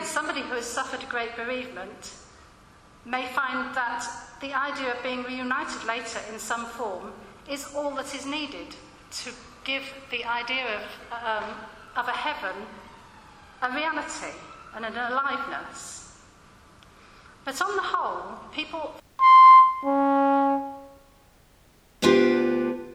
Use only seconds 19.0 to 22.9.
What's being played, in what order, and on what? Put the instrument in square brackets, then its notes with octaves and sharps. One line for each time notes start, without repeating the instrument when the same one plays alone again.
[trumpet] C6
C#4
[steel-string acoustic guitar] D2 B3 D4 F4 G4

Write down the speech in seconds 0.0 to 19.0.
somebody who has suffered a great bereavement may find that the idea of being reunited later in some form is all that is needed to give the idea of, um, of a heaven a reality and an aliveness. But on the whole, people